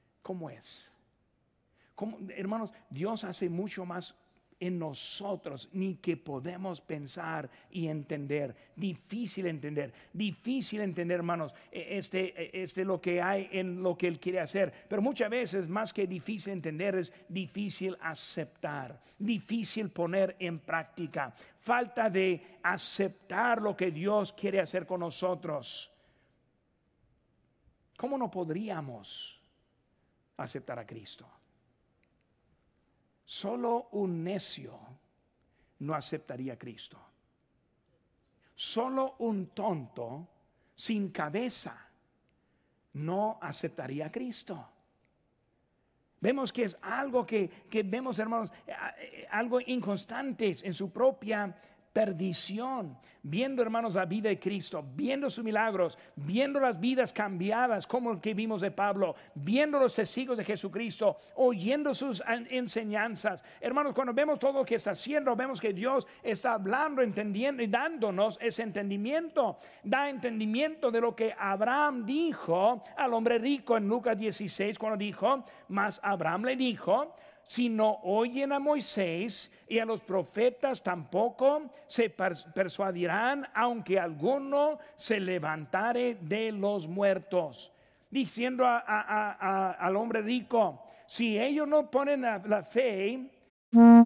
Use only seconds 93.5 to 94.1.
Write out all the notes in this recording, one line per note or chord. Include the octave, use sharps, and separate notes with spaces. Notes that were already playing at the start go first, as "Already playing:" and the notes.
A#3